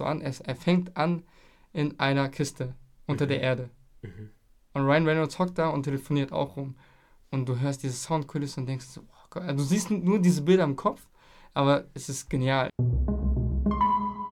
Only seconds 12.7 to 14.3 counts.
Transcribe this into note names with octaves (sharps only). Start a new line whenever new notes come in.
B2
C2
G#3
C2
B2
C2
G#3
C6
B5